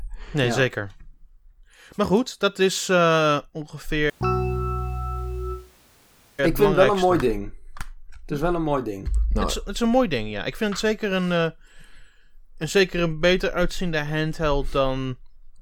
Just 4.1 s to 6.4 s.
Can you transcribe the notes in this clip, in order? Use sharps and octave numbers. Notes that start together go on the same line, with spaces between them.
B1 F#4 E6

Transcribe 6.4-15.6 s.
het Ik vind het wel een mooi ding. Het is wel een mooi ding. nou, Het, is, het is een mooi ding, ja. Ik vind het zeker een, eh, een, zeker een beter uitziende handheld dan,